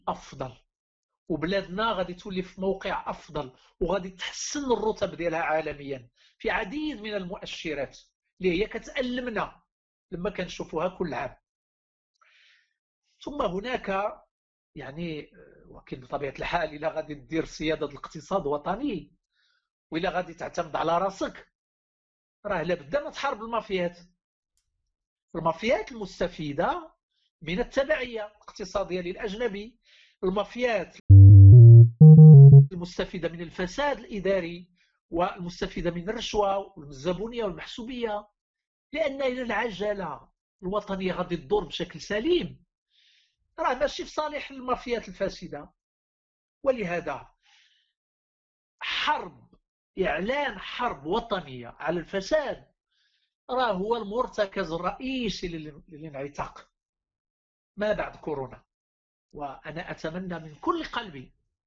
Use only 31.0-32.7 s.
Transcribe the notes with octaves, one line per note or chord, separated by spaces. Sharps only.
G2
G#2
G2
B2
A#2
D#3
D#3
C#3
C#3